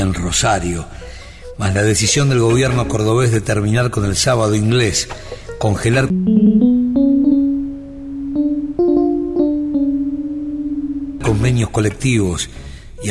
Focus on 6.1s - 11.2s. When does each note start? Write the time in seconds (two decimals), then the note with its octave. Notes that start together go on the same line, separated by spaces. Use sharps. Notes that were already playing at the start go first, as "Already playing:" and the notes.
Already playing: F#3
6.27 A3
6.37 G#3
6.46 A3
6.61 B3
6.96 C#4
7.24 D4
7.31 C#4
8.36 D4
8.79 F4
8.88 D4
8.97 F4
9.36 F4
9.39 D4
9.74 C#4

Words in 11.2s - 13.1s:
convenios colectivos y